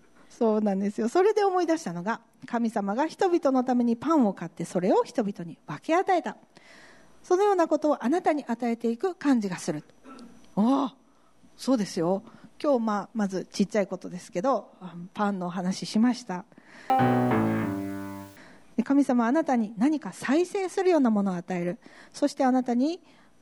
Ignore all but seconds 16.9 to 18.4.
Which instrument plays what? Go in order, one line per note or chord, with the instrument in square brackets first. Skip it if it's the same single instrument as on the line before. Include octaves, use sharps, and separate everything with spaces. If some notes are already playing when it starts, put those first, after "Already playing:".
Already playing: [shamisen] C4
[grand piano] B1 B2
A1 A2
G2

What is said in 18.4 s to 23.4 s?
神様あなたに何か再生するようなものを与える。そしてあなたに、